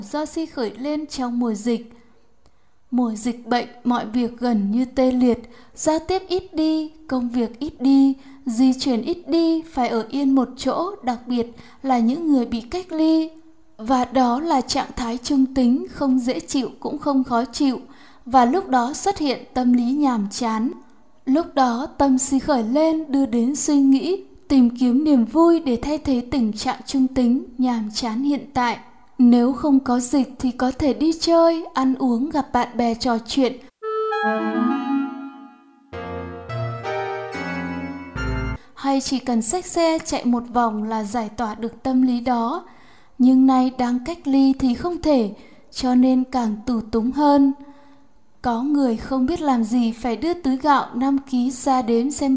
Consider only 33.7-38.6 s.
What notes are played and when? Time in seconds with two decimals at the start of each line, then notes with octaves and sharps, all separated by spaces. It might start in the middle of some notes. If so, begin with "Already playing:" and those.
33.83 A4
34.12 G#5
34.24 A3
34.39 E4
34.54 B3
34.69 C#4
35.92 F2 F3 A#3
36.49 A#2 E5
36.84 G4 A4 A#4 D#5 F#5 G5
37.32 F2 C#4 B5 F#6 C#7 E7
38.15 A1 C3 A4 F6 C7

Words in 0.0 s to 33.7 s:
do si khởi lên trong mùa dịch. Mùa dịch bệnh, mọi việc gần như tê liệt, giao tiếp ít đi, công việc ít đi di chuyển ít đi, phải ở yên một chỗ, đặc biệt là những người bị cách ly. Và đó là trạng thái trung tính, không dễ chịu cũng không khó chịu. Và lúc đó xuất hiện tâm lý nhàm chán. Lúc đó tâm si khởi lên, đưa đến suy nghĩ, tìm kiếm niềm vui để thay thế tình trạng trung tính, nhàm chán hiện tại. Nếu không có dịch thì có thể đi chơi, ăn uống, gặp bạn bè trò chuyện,